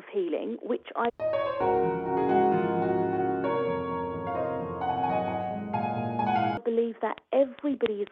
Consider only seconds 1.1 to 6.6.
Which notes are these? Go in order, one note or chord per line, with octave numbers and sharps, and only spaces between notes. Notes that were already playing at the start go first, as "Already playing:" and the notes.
D#5
C#5
C5
C#2 F#4 A#4
F3
C#3 F#4
G#4
G#3 F#4
F3 F4
F3
F#4
F3
F#4
C#3
C3 A#4 C#5
F2
F2
F2
F5
C3 C5 D#5
F2
C3 F#5
G#5
F#5
F#3 G#5
D#5 F#5
C4 D#5 F#5
G#3
A#2 F5 G#5
A#2
G#3 G#5
F#5
F5 G#5